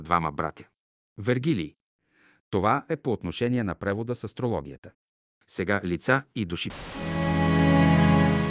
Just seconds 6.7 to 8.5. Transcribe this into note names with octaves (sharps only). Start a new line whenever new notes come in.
F2 C#3 E3 G#3 C#4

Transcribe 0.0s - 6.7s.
двама братя. Вергилий. Това е по отношение на превода с астрологията. Сега лица и души